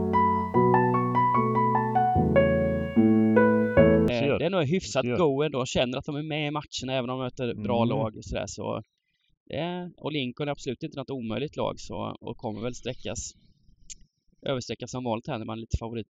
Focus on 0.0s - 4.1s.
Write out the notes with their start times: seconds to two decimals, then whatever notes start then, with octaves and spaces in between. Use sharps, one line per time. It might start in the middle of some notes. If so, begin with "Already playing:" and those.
Already playing: F#2 F#3 A3
0.13 B5
0.54 B2 F#3 B3 B5
0.74 A5
0.94 C#6
1.15 B5
1.34 B2 A3 C#6
1.55 B5
1.75 A5
1.95 F#5
2.15 E2 C#3 F#3 A3
2.36 C#5
2.96 A2 A3
3.36 B4
3.77 E2 E3 A3 C#5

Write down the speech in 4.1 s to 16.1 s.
eh, ser. det är nog hyfsat go ändå. Känner att de är med i matcherna även om de möter bra Mm. lag och sådär. Så, är, och Lincoln är absolut inte något omöjligt lag så, och kommer väl sträckas översträckas som vanligt här när man är lite favorit